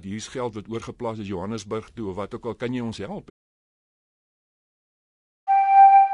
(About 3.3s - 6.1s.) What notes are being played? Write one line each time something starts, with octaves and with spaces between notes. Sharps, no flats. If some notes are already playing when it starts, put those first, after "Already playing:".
G5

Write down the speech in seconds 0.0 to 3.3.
Hier's geld wat oorgeplaas is Johannesburg toe of wat ook al, kan jy ons help?